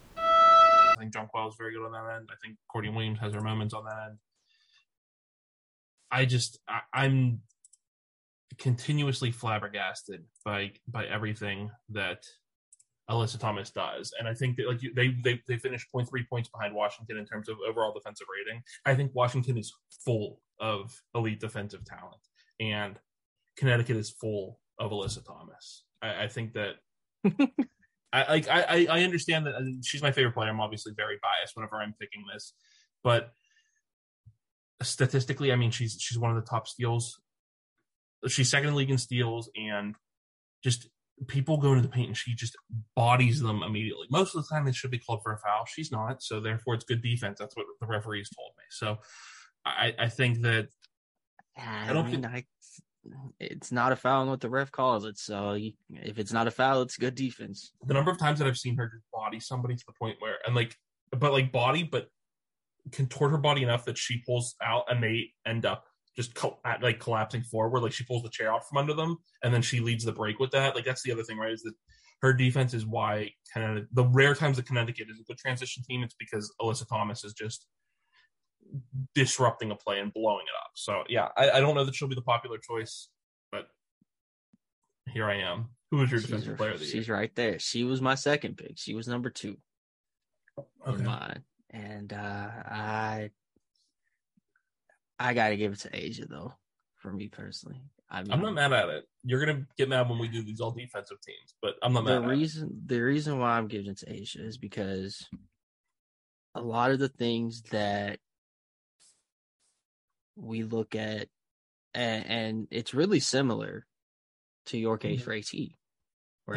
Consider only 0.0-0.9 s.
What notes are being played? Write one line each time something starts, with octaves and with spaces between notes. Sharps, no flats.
E5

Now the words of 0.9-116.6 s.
I think Jonquel is very good on that end. I think Courtney Williams has her moments on that end. I just, I, I'm continuously flabbergasted by by everything that Alyssa Thomas does, and I think that like you, they they they finished 0.3 points behind Washington in terms of overall defensive rating. I think Washington is full of elite defensive talent, and Connecticut is full of Alyssa Thomas. I, I think that. I like I, I understand that uh, she's my favorite player. I'm obviously very biased whenever I'm picking this, but statistically, I mean she's she's one of the top steals. She's second in the league in steals, and just people go into the paint and she just bodies them immediately. Most of the time, they should be called for a foul. She's not, so therefore it's good defense. That's what the referees told me. So I, I think that I, don't mean, I, it's not a foul on what the ref calls it. So you, if it's not a foul, it's good defense. the number of times that I've seen her just body somebody to the point where and like, but like body, but contort her body enough that she pulls out and they end up just co- at, like collapsing forward. Like she pulls the chair out from under them and then she leads the break with that. Like that's the other thing, right? Is that her defense is why Connecticut, the rare times that Connecticut is a good transition team, it's because Alyssa Thomas is just disrupting a play and blowing it up. So yeah, I, I don't know that she'll be the popular choice, but here I am. Who is your She's, defensive player of the year? she's right there. She was my second pick. She was number two Okay. in mine, and uh, I I got to give it to A'ja though. For me personally, I mean, I'm not mad at it. You're gonna get mad when we do these all defensive teams, but I'm not the mad. at it. reason the reason why I'm giving it to A'ja is because a lot of the things that we look at and, and it's really similar to your case mm-hmm. for AT. Right?